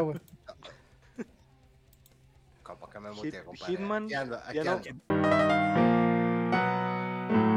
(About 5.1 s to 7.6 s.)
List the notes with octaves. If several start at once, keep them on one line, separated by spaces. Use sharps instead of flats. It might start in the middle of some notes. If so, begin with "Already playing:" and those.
Already playing: G2 D#3 G3
D#5
E5
D#5
F5
A#2 F3 A#3
B2 F#3 B3 F#5
A2 F#3 A3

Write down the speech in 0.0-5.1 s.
güey. Compa, que me Hit- muteé, compadre. Hitman, Aquí ando, ya no- ando.